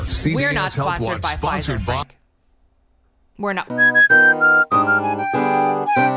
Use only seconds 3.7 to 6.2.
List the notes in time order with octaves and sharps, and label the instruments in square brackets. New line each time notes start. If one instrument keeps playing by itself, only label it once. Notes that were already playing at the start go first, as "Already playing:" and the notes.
Already playing: [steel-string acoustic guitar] B2 B3 D#4 B4
[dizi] G#6
G#6
[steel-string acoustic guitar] D#3 B3 F4 [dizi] G6
[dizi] F6
[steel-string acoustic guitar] G#2 G3 D4 [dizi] D#6
[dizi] F6
G#5
G5
[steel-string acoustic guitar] D3 G3 B3 D4 G#4
[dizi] G#5
[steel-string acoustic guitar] C3 G3 D4 [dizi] G5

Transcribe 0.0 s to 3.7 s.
CBS we're not Health sponsored Watch by sponsored Pfizer. by We're not.